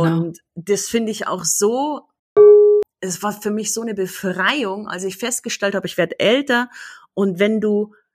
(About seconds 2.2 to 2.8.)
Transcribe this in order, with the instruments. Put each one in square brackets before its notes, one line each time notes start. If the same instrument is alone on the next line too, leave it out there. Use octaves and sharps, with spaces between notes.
[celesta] G#4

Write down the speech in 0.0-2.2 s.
und das finde ich auch so.